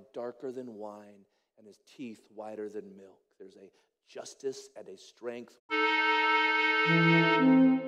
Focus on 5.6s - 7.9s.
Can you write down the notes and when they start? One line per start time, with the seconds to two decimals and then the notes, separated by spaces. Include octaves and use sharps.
5.70 D#4 A4
6.86 E3
7.39 C4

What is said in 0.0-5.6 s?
darker than wine and his teeth whiter than milk. There's a justice and a strength,